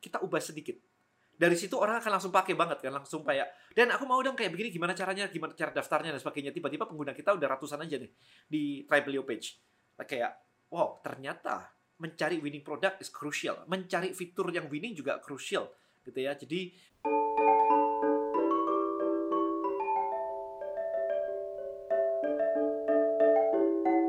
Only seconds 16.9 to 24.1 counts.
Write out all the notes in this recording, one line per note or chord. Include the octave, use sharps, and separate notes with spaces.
D4 A4 C#5 A5
D4 A4 C#5 A5
G5
A5
D4 A4 C#5 B5
D4 A4 C#5
E4 G4 B4 D5 B5
C#6
E4 G4 B4 D5 D6
E4 G4 B4 D5
E4 G4 B4 D5 C#6
G4 C#5 B5
A5
G4 C#5 G5
E5
G4 C#5
G4 C#5 D5
E5
G4 C#5 E5
D5
G4 C#5
G4 C#5
G4 C#5 E5
D4 A4 D5
E5
D4 A4 D5
D4 A4 D5 E5
D4 A4 D5 E5
G5
E4 G4 C#5
E4 G4 C#5 F#5